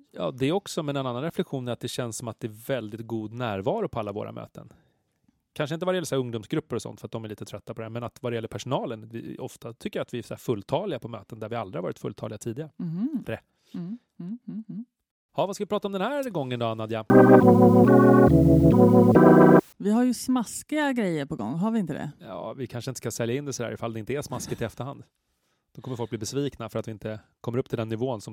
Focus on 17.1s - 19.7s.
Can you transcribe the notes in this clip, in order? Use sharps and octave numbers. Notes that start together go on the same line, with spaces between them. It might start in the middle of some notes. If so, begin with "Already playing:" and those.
Already playing: B2 G3 C4 D#4 G4
A2 F#3 B3
B2 G#3 C#4 F#4
D#2 C#3 E3
A2 F#3 B3
D#3 F#3 B3 E4 G4